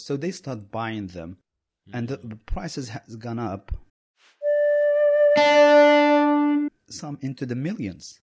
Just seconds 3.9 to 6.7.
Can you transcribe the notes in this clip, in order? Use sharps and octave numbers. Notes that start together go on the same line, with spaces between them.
D5
D4